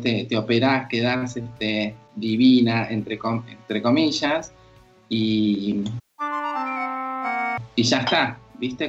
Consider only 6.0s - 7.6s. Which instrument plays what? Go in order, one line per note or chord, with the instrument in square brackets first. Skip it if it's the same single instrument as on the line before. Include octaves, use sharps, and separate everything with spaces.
[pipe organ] D4 [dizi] D6
[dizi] C6
A#5
[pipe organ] C4 [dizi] A5
[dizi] G5
F#5
[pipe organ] A#3 [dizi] F#5